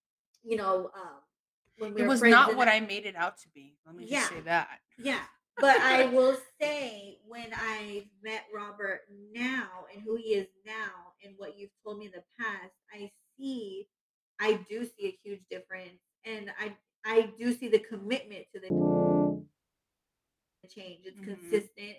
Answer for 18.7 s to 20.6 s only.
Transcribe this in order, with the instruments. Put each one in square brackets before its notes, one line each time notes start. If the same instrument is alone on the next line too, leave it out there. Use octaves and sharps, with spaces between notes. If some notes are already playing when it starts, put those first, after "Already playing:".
Already playing: [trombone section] F2 D3 F3 G#3
D4